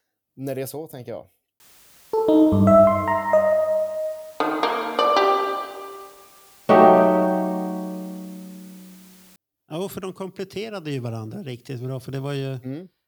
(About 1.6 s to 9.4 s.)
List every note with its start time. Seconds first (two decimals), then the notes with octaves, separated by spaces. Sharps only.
2.13 A4
2.28 D#4
2.52 G2
2.67 E5
2.87 C6
3.08 A#5
3.33 D#5
4.40 D#3
4.63 A#3
4.99 D5
5.16 G4
6.69 F#3 A3 D#4 G4